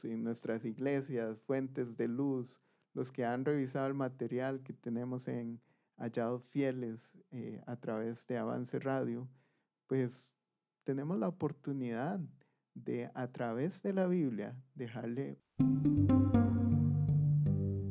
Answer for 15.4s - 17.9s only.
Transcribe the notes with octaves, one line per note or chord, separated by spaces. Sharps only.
D3 C4
D4
G2
C4
G2 A#3
D3
D3
G2